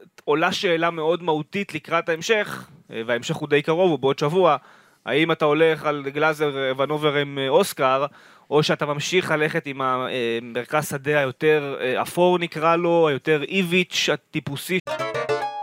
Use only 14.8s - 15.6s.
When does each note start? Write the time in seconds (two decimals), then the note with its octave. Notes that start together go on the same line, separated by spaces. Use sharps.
14.87 D4 D#4 F4
14.99 E4 A4 C#5 E5
15.14 D#3 A#3 B3 D4
15.29 D4 F4 A4
15.42 G#5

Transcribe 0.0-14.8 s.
עולה שאלה מאוד מהותית לקראת ההמשך, וההמשך הוא די קרוב, הוא בעוד שבוע. האם אתה הולך על גלאזר אה, ונובר עם אה, אוסקר, או שאתה ממשיך ללכת עם המרכז שדה היותר אה, אפור נקרא לו, היותר איביץ' הטיפוסי